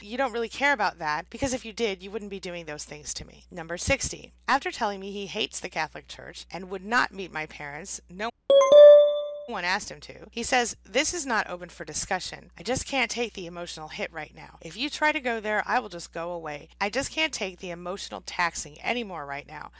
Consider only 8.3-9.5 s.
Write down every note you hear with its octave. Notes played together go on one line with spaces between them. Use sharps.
C#5
C6
D5